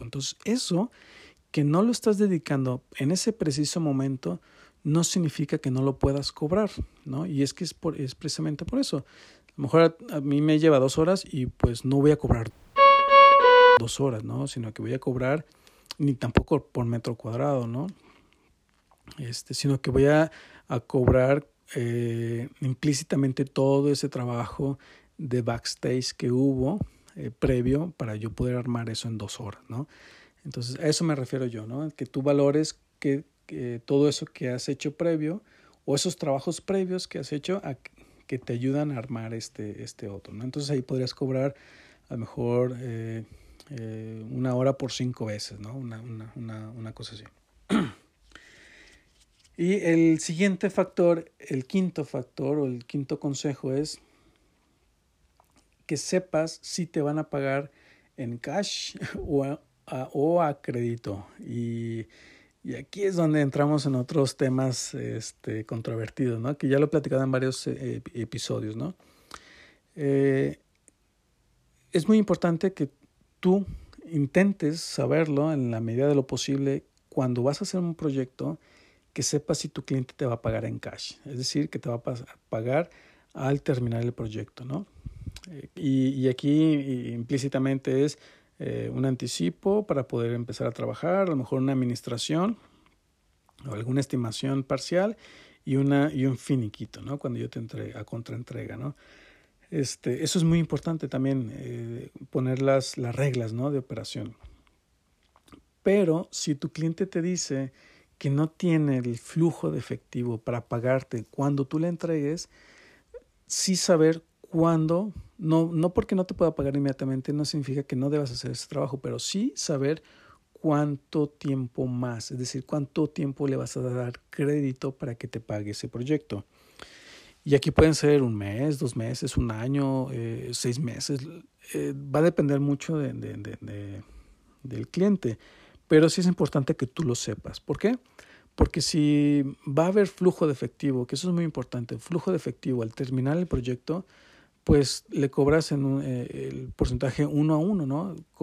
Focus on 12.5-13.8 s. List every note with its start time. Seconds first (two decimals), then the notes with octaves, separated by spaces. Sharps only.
12.77 C#5
13.10 C#5
13.42 B4